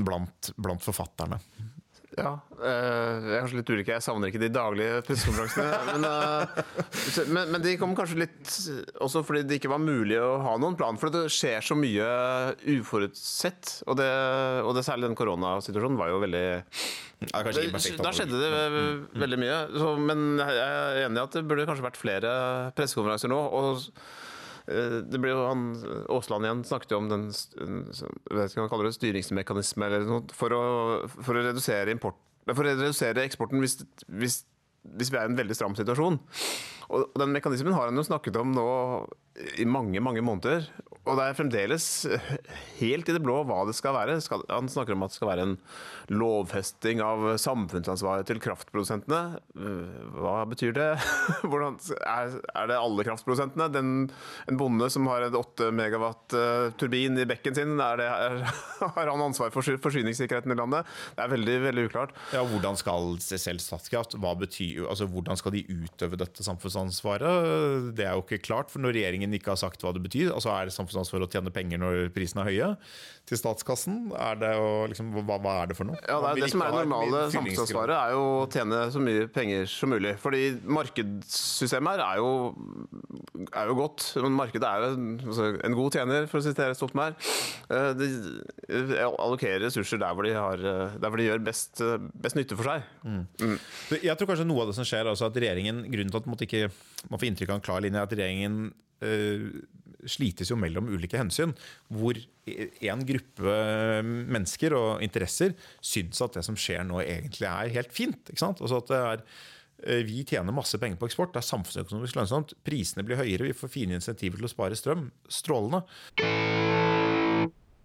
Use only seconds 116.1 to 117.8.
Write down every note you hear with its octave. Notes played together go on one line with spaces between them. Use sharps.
E3 A4